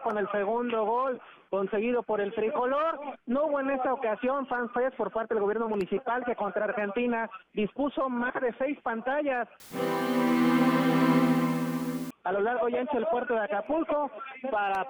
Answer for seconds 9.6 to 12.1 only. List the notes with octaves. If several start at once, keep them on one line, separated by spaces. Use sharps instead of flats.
E3 G3 B3 C4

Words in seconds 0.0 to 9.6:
con el segundo gol conseguido por el tricolor. No hubo en esta ocasión fanfest por parte del gobierno municipal que contra Argentina dispuso más de seis pantallas